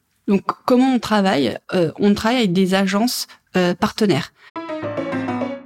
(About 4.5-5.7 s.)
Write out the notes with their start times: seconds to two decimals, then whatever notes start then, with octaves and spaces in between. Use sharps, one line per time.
4.56 E4
4.69 D#4
4.82 A1 D4
4.97 E3 C#4
5.12 A1 C4
5.28 A1 B3
5.41 C#4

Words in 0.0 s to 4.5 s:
Donc comment on travaille euh, On travaille avec des agences euh, partenaires.